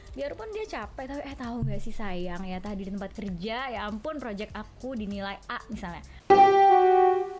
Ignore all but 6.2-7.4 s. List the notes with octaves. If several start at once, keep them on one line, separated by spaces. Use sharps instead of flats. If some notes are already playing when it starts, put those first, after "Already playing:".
G4
F#4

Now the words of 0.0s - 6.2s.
biarpun dia capek, tapi eh tahu nggak sih sayang ya tadi di tempat kerja, ya ampun project aku dinilai A misalnya.